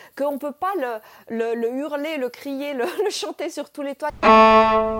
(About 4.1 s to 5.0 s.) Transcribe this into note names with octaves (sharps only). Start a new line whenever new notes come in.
A3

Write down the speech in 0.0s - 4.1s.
qu'on ne peut pas le, le, hurler, le crier, le, chanter sur tous les toits.